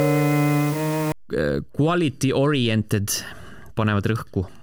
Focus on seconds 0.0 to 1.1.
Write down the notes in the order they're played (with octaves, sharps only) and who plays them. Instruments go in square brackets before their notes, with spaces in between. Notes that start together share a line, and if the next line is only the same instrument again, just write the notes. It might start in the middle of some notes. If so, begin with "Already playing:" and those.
Already playing: [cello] D3 [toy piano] A#4 C#5
[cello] D#3